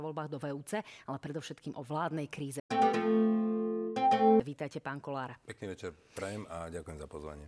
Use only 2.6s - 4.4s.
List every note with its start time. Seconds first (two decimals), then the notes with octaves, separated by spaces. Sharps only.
2.70 A3 C4
2.82 G3 B3
2.93 F3 A3
3.96 C4
4.11 A3 C4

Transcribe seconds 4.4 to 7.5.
Vítajte, pán Kolár. Pekný večer, prajem a ďakujem za pozvanie.